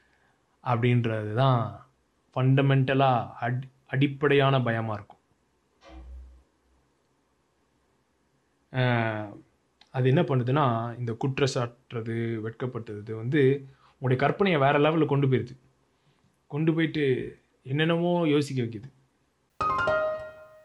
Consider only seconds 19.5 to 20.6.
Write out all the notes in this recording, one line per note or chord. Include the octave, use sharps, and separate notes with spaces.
D#6
C6
F6
D#5